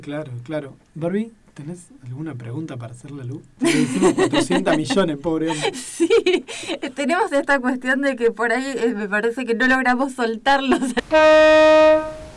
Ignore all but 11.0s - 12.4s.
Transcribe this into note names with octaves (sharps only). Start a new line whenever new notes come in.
D#4